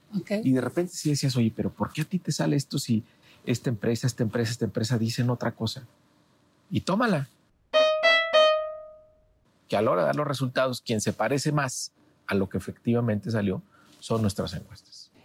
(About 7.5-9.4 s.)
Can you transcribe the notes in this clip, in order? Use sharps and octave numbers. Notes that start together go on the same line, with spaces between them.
D#5
E5
D#5